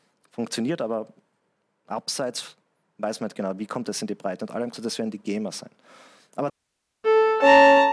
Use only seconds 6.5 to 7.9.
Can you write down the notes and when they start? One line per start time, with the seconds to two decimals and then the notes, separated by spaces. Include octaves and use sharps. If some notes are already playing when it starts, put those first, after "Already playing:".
7.05 A4
7.42 C#4 A5 A#5